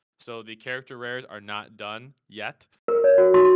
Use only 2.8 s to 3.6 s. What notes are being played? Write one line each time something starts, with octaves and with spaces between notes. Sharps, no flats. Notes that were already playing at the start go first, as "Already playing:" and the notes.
A#4
C#5
F#4
F#4 C6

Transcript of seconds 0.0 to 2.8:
So the character rares are not done yet.